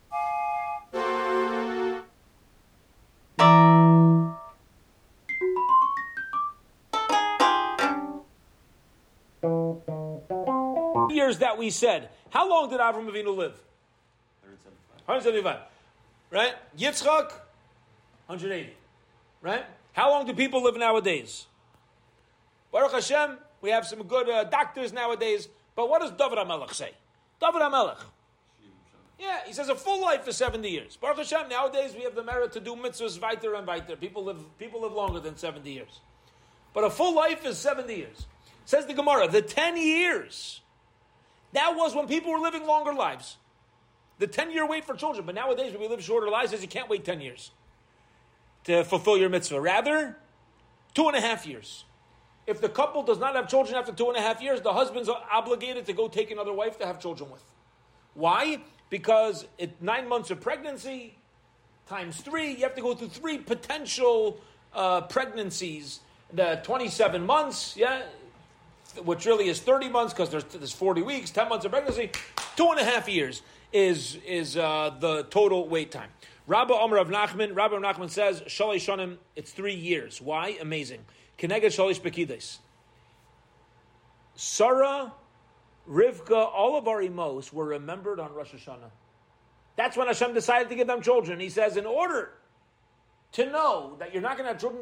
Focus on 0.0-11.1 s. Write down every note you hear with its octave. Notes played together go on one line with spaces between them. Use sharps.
F5 G#5 D6
A#3 F#4 G4 A4 C5
E3 D5 E5 A#5
C7
F#4
B5
C6
C#6
A#6
G6
D6
A4
D#4 G#4
D#4 F4 G4 G#4
G3 C#4 D4
E3
D#3
F#3
C4
E4
A#2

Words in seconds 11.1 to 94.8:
years that we said, how long did Avram Avinu live? 175. 175. Right? Yitzchak, 180. Right? How long do people live nowadays? Baruch Hashem, we have some good uh, doctors nowadays, but what does David HaMelech say? David HaMelech. Yeah, he says a full life is 70 years. Baruch Hashem, nowadays we have the merit to do mitzvahs weiter and weiter. People live, people live longer than 70 years. But a full life is 70 years. Says the Gemara, the 10 years, that was when people were living longer lives. The 10 year wait for children. But nowadays, when we live shorter lives, says you can't wait 10 years to fulfill your mitzvah. Rather, two and a half years. If the couple does not have children after two and a half years, the husband's obligated to go take another wife to have children with. Why? Because it, nine months of pregnancy times three, you have to go through three potential uh, pregnancies. The 27 months, yeah, which really is 30 months because there's, there's 40 weeks, 10 months of pregnancy, two and a half years is, is uh, the total wait time. Rabba Omer of Nachman, Rabba of Nachman says, Shalish Shonim, it's three years. Why? Amazing. Keneged Shalish Bekides. Sarah, Rivka, all of our emos were remembered on Rosh Hashanah. That's when Hashem decided to give them children. He says, in order to know that you're not going to have children